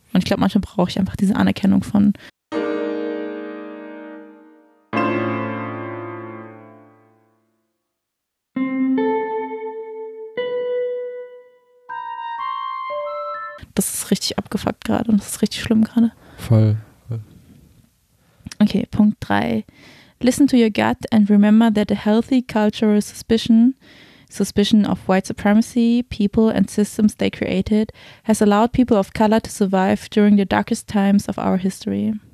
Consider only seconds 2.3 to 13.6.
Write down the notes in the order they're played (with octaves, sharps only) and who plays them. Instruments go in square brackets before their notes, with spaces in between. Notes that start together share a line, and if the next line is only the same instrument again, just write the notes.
[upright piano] G#3 A#3 D4 D#4
[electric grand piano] A2 C#4 D4 F4 C5 E7
[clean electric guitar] C4
A4
B4
[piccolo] A#5 [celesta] B5 G6
[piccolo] A#5
[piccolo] C6 [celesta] C#6
[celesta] D5
[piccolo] E6
[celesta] A6